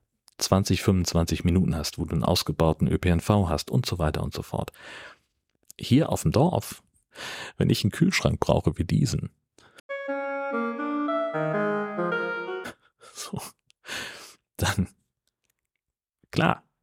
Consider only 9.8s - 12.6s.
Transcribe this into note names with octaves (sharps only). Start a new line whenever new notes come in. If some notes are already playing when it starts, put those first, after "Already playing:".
C#5
C#4
A#3
D4
E5
D#3
G#3
F3
A#4
F#4